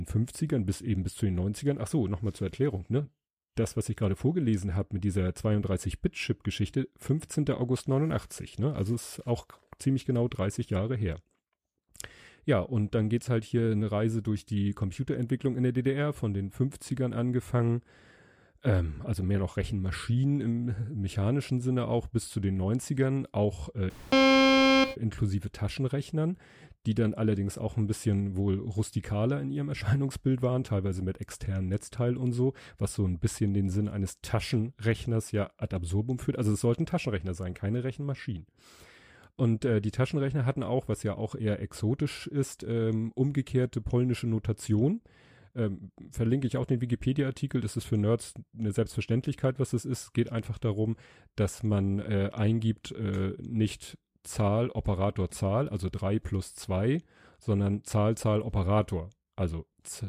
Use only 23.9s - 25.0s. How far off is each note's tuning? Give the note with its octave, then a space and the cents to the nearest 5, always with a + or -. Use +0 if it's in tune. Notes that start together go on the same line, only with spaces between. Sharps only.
C4 +35